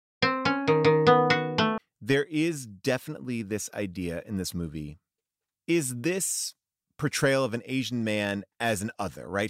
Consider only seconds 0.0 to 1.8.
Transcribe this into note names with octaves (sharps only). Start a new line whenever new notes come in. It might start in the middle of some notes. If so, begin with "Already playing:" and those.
C4
C#4
D#3
D#3
B3
F#4
A3